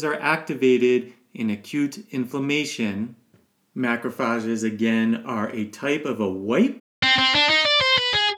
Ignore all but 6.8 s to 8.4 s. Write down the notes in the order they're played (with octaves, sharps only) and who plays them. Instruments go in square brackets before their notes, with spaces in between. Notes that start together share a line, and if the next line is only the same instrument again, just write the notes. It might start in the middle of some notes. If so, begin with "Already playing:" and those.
[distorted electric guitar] C4
C4
D4
D#4
D5
C5
B4
G#4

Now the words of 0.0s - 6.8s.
are activated in acute inflammation Macrophages, again, are a type of a white